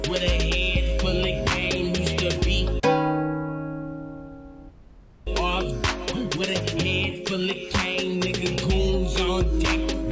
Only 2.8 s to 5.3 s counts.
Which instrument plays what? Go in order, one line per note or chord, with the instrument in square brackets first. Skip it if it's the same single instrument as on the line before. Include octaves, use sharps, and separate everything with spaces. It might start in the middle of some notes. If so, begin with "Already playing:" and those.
[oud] D#3 C#4 B4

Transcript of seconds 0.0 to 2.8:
with a head full of game. Used to be